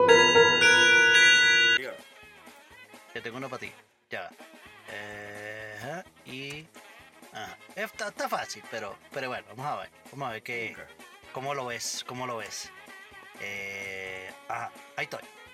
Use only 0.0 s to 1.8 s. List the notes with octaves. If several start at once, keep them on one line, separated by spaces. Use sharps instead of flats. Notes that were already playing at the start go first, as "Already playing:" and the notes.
Already playing: B4
A#4 G#6 B6 F7
A#4
F#6 D7 F7
G#6 B6 F7